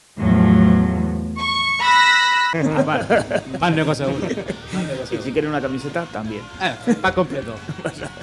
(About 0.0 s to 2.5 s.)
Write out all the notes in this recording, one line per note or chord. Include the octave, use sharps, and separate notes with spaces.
E2 A2 F3 F#3
C#6
B5 E6 F#6 A#6 B6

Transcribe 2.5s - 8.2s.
Vale, más negocio uno. y si quieren una camiseta, también. Ah, va completo.